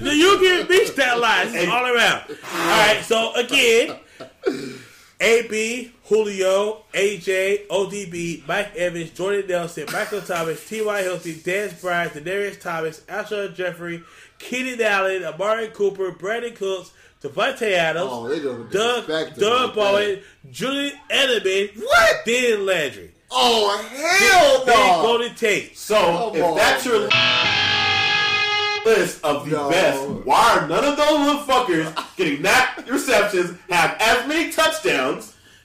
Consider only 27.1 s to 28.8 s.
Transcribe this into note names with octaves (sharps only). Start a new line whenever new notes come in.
B2 E4
G#4 G5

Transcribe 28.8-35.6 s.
list of the No. best, why are none of those little fuckers getting that receptions, have as many touchdowns?